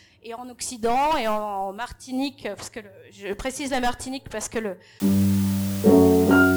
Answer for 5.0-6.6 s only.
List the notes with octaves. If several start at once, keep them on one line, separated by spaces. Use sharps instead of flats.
G2
F#2 F#3 A3
F#2 F#4 F6